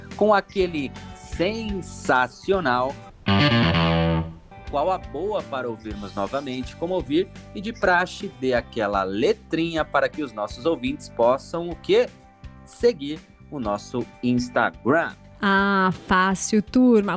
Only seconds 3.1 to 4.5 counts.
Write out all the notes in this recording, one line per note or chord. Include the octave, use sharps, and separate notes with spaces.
G2
D3
A#2
E2
E2